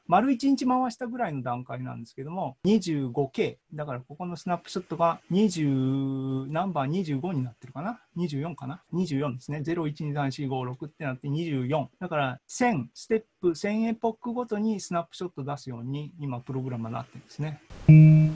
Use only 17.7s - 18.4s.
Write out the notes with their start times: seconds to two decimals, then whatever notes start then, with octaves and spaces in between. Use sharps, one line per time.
17.89 D#3